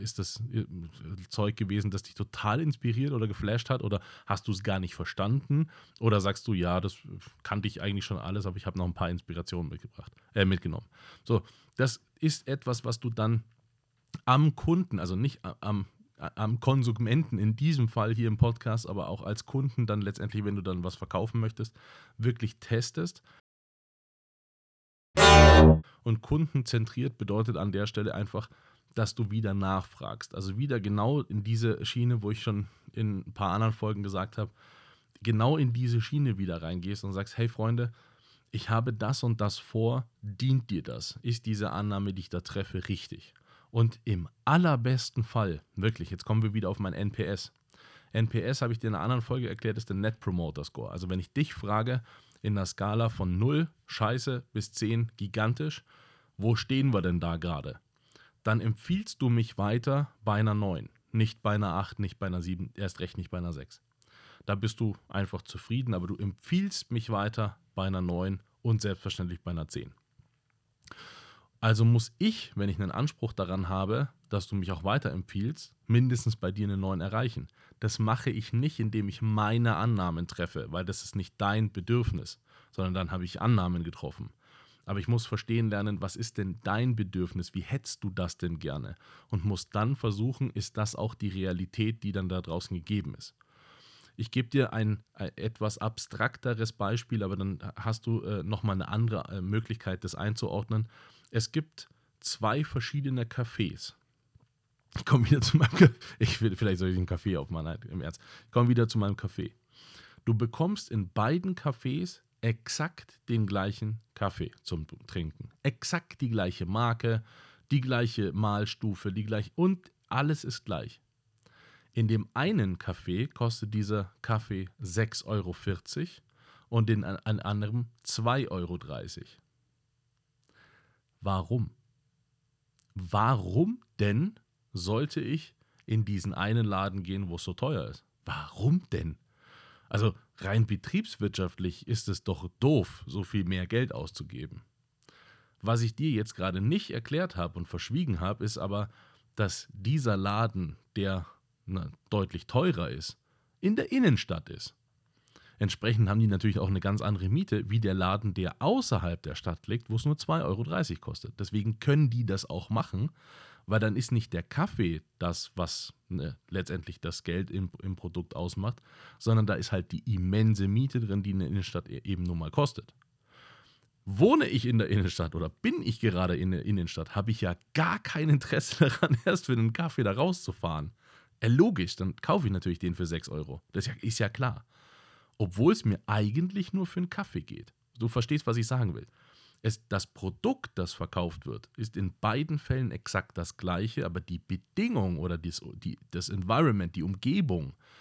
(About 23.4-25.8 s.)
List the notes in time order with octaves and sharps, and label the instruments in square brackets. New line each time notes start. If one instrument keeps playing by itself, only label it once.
[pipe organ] D#2 [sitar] F#3 G3 A3